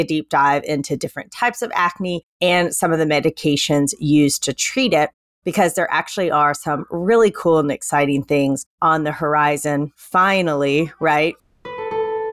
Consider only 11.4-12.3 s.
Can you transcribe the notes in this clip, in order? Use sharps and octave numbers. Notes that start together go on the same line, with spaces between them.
B4
A4
A4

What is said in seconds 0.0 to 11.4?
deep dive into different types of acne and some of the medications used to treat it because there actually are some really cool and exciting things on the horizon, finally, right,